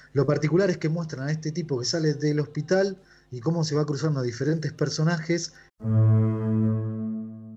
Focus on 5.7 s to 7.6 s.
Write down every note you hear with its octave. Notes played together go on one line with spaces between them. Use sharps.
A2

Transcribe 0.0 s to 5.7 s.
Lo particular es que muestran a este tipo que sale del hospital y cómo se va cruzando a diferentes personajes